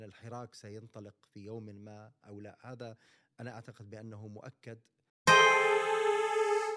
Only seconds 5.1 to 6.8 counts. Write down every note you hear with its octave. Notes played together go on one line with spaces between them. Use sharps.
G#4 A4 C5 D#5 G5